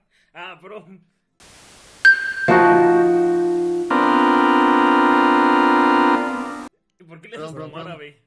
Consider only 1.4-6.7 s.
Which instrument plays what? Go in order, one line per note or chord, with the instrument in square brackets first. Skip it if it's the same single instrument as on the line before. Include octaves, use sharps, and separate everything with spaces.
[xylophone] G6
[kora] F3 D#4 F#4
[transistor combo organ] B3 C4 D4 F4 A#4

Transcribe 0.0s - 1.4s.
ah, Prom.